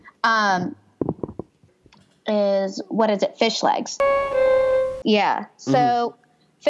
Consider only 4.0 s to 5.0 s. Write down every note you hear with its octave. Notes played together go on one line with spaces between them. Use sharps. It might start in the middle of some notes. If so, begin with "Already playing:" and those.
Already playing: C#5
C5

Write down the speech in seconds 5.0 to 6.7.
Yeah. So mm-hmm.